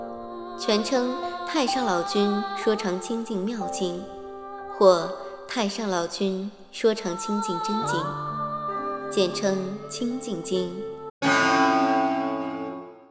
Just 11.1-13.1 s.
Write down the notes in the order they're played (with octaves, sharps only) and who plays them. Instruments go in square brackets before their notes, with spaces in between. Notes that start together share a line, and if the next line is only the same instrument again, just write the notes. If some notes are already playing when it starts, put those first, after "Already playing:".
[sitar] F2 A2 C#4